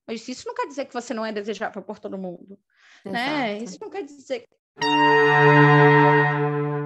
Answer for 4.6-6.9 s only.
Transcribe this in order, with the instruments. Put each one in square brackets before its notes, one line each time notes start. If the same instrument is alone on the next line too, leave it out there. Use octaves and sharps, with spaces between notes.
[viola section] D3 [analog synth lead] A#5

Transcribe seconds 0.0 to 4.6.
Mas isso não quer dizer que você não é desejável por todo mundo. Né? Isso não quer dizer.